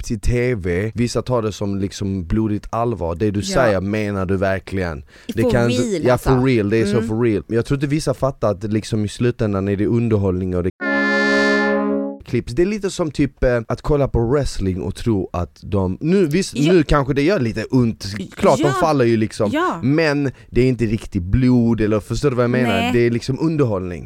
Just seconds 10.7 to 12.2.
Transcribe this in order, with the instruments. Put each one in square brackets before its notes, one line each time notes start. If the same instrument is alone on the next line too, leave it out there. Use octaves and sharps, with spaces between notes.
[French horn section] G#3 C#4 [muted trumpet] F4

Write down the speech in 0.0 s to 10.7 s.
till TV, vissa tar det som liksom blodigt allvar, det du Ja. säger menar du verkligen? Det For kan, real, Ja alltså. for real, det är så Mm. for real. Men jag tror inte vissa fattar att liksom i slutändan är det underhållning och det